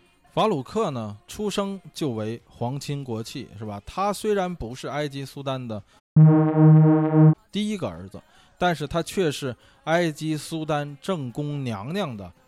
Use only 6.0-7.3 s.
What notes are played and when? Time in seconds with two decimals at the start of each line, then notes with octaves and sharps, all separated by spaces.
6.16 D#3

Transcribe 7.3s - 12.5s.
第一个儿子，但是他却是埃及苏丹正宫娘娘的